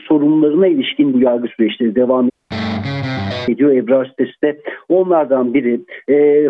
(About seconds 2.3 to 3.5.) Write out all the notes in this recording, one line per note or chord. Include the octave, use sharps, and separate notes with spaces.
G2 A3
C#3
C3
G2
B4 D#5